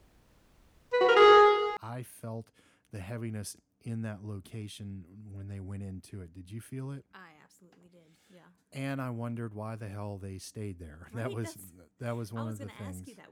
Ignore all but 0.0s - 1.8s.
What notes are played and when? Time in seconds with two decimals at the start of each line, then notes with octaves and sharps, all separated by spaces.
0.93 B4
1.01 F#4
1.08 A#4
1.16 G#4